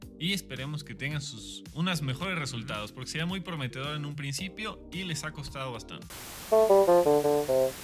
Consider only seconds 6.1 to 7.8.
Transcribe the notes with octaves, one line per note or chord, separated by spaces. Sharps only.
A3
G3
F3
D3
D3
C3